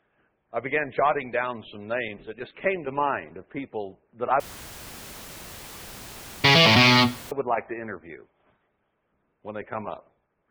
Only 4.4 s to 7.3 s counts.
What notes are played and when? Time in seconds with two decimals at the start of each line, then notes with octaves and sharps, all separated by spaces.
6.45 C#3
6.55 E3
6.66 A2
6.76 B2